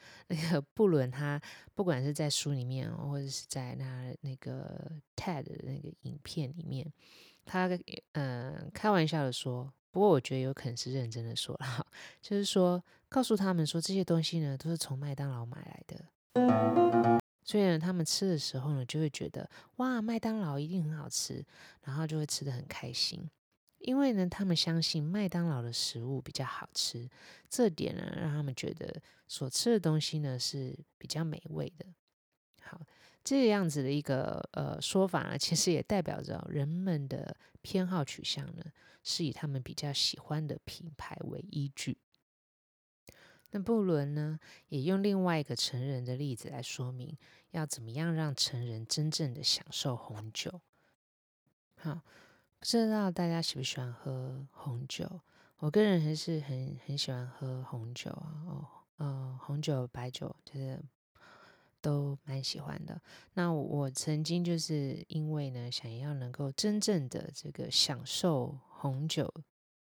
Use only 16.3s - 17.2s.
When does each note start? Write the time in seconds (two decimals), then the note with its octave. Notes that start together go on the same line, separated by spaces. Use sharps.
16.36 B3
16.48 A2
16.76 F4
16.92 A#2
17.04 A#2